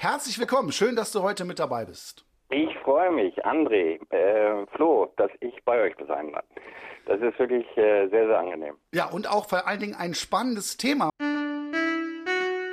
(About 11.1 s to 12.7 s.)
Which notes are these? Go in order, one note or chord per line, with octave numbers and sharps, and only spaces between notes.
D4
E4
F#4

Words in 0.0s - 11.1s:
Herzlich willkommen, schön, dass du heute mit dabei bist. Ich freue mich, André, äh, Flo, dass ich bei euch sein kann. Das ist wirklich äh, sehr, sehr angenehm. Ja, und auch vor allen Dingen ein spannendes Thema.